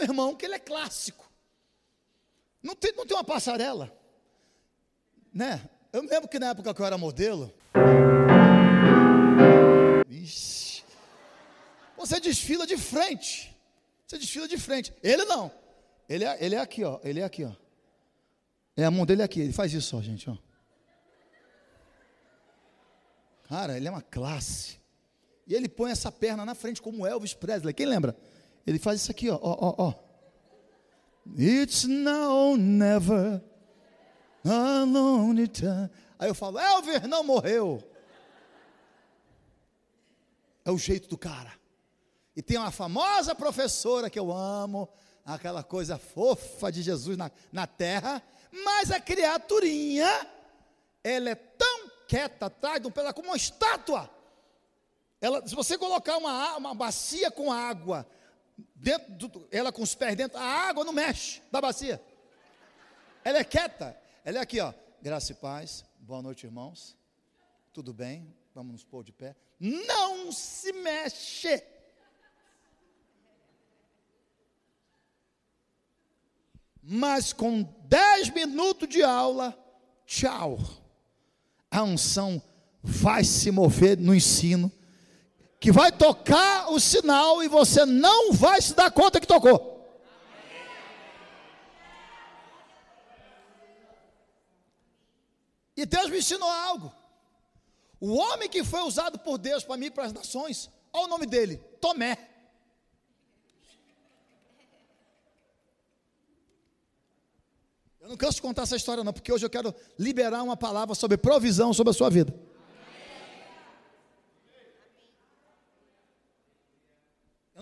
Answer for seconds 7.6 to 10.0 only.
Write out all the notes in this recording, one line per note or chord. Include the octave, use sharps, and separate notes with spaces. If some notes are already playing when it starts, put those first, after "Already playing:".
C#2 B2 G3 C4
F#2 D3 F3 A#3
C3 E3 G#3 B3
D#2 D#3 G3 C4 F4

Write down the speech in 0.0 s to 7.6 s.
um irmão que ele é clássico. Não tem, não tem uma passarela. Né? Eu me lembro que na época que eu era modelo,